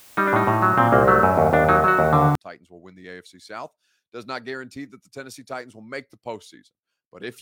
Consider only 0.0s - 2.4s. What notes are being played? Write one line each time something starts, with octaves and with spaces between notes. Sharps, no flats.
G3 D#4
D4
A2 D#4
A2
F#3
A#2 C4
C2 A#3
F#3 A3
F#2
D#2
D#2 D4
F#3 D#4
F#3 F#4
D#2
D3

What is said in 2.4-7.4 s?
Titans will win the AFC South, does not guarantee that the Tennessee Titans will make the postseason. But if